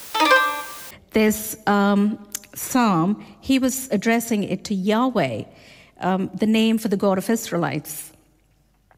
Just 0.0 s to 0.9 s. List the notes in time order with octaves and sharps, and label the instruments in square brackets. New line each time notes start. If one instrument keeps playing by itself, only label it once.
[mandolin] A4
D#4
D4
C5
D4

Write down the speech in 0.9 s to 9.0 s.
this um, psalm, he was addressing it to Yahweh, um, the name for the God of Israelites.